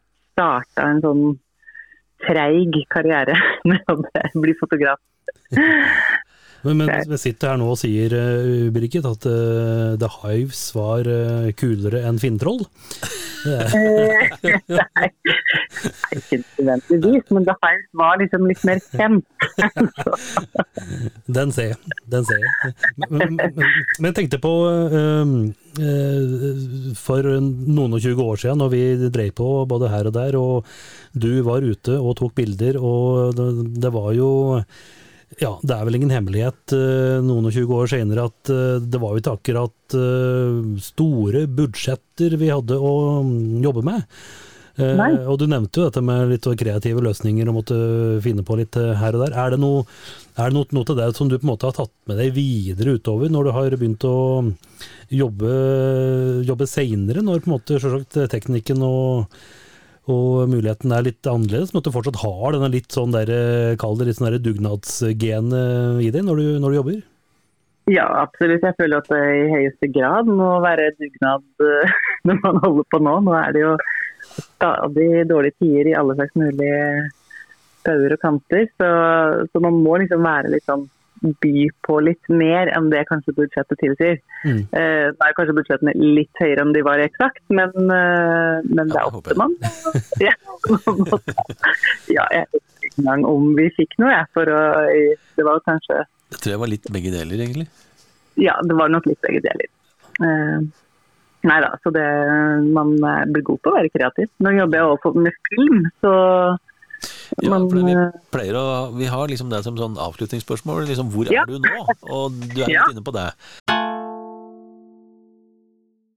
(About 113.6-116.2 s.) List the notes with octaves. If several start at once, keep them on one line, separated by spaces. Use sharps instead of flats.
A3 F4 F#5 G#5 A5